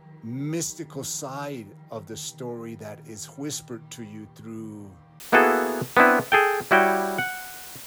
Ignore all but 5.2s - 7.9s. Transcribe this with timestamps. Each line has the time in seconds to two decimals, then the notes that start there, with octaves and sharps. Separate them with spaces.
5.32 A#3 B3 E4 F#4 G#4 A4
5.97 B3 C4 D4 E4 B4
6.32 G#4 A4 G5
6.71 G3 E4 F#4 C#5 G5
7.18 F#5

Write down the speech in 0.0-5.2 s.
mystical side of the story that is whispered to you through